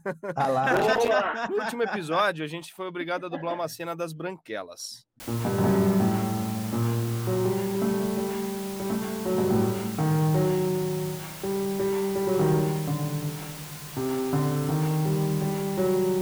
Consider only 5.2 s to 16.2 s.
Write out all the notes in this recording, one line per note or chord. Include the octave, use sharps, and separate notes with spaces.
A#2
G2
F#2
G2
A2
A#2
F#3
G3
G3
A3
G3
G3
A3
F#3
G2
A2
D#3
F#3
G3
G3
G3
F#3
D#3
D3
C3
D3
D#3
G3
G3
F#3